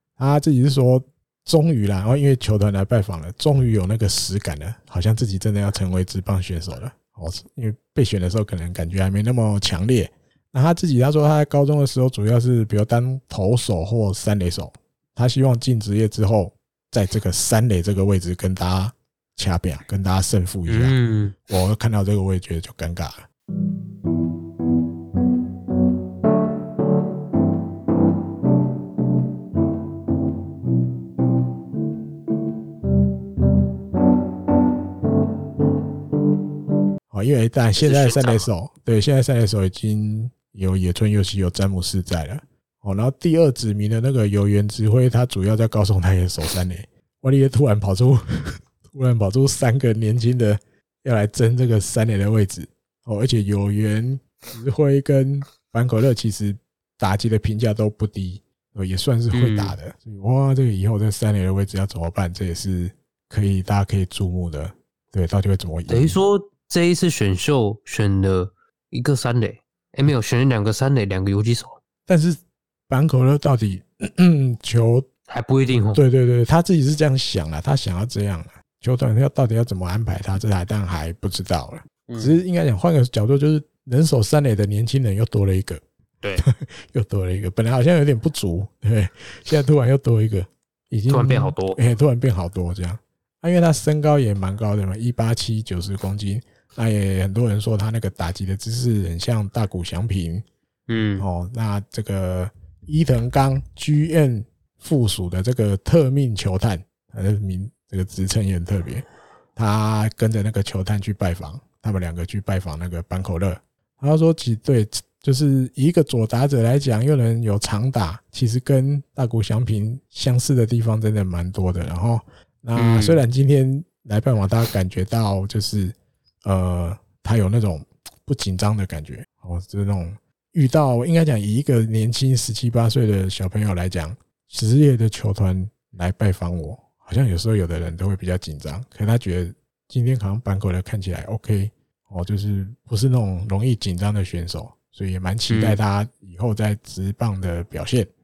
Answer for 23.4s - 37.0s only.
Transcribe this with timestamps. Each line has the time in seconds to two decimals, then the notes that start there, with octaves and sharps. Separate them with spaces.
23.49 A2 E3 G3
24.04 G2 E3 B3 E4
24.59 G2 E3 B3 E4
25.14 F#2 F#3 B3
25.68 F#2 F#3 B3
26.24 D3 F#3 A3 D4
26.79 D3 F#3 A3 D4
27.33 G2 E3 A3 C4 E4
27.88 G2 E3 A3 C4 E4
28.43 C3 F#3 A3 D4
28.98 C3 F#3 A3 D4
29.53 F#2 D3 A3 C4 E4
30.08 F#2 D3 A3 C4 E4
30.63 B2 F#3 C4 E4
31.18 B2 F#3 C4 E4
31.73 D3 A3 E4
32.28 D3 A3 E4
32.83 E2 C3 G3
33.38 E2 C3 G3
33.93 F#2 F#3 B3 D4
34.48 F#2 F#3 B3 D4
35.03 G2 D3 A3 C4
35.58 G2 D3 A3 C4
36.13 D3 G3 D4
36.68 D3 G3 D4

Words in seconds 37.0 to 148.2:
哦，因为但现在三垒手对现在三垒手已经。有野村佑希，有詹姆斯在了哦，然后第二指名的那个有原指挥，他主要在高松，他也守三垒。哇，你也突然跑出，突然跑出三个年轻的要来争这个三垒的位置哦，而且有原指挥跟坂口乐其实打击的评价都不低，也算是会打的。所以哇，这个以后这三垒的位置要怎么办？这也是可以大家可以注目的。对，到底会怎么？等于说这一次选秀选了一个三垒。也没有选了两个三垒，两个游击手，但是板口乐到底球还不一定哦。对对对，他自己是这样想的，他想要这样，球团要到底要怎么安排他，这还当然还不知道了。只是应该讲换个角度，就是人手三垒的年轻人又多了一个，对，又多了一个。本来好像有点不足，对，现在突然又多一个，已经突然变好多，哎，突然变好多这样。啊，因为他身高也蛮高的嘛，一八七九十公斤，那也很多人说他那个打击的姿势很像大谷翔平，嗯，哦，那这个 伊藤刚 G N 附属的这个特命球探，他的名这个职称也很特别，他跟着那个球探去拜访，他们两个去拜访那个坂口乐，他说其对，就是以一个左打者来讲，又能有长打，其实跟大谷翔平相似的地方真的蛮多的，然后。那虽然今天来拜访，大家感觉到就是，呃，他有那种不紧张的感觉，哦，就是那种遇到应该讲以一个年轻十七八岁的小朋友来讲，职业的球团来拜访我，好像有时候有的人都会比较紧张，可是他觉得 今天好像板口的看起来 OK，哦，就是不是那种容易紧张的选手，所以也蛮期待他以后在职棒的表现，